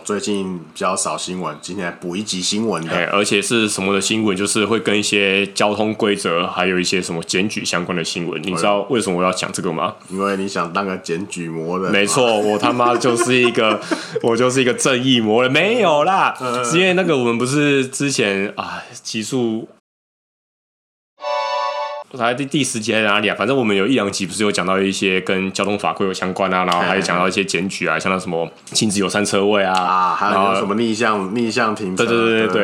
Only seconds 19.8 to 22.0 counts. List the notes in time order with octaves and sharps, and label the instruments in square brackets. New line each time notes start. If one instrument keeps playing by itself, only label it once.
[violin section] C#5 D5 F#5 A5 B5 C#6